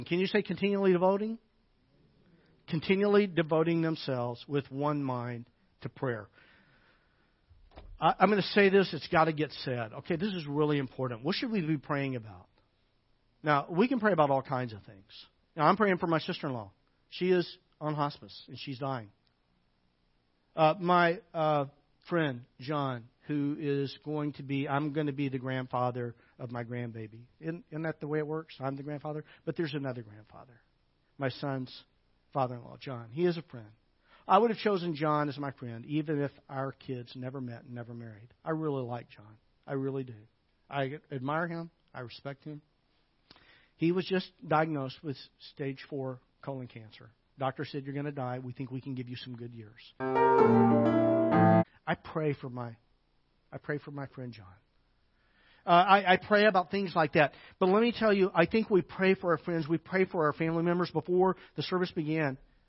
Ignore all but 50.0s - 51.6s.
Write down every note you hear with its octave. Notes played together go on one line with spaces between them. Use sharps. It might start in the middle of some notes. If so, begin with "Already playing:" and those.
Already playing: C3
A#4
A#2 G3 A4
G4
D4
E4
A2 F3